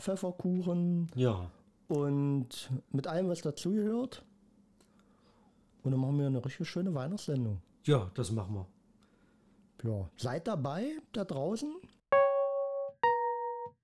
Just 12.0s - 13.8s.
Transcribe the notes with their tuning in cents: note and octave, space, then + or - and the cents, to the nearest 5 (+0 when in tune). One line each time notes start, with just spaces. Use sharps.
C#5 +0 G5 +0
B4 -35 A#5 +0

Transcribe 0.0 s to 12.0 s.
Pfefferkuchen Ja. und mit allem, was dazugehört. Und dann machen wir eine richtig schöne Weihnachtssendung. Ja, das machen wir. Ja, seid dabei da draußen.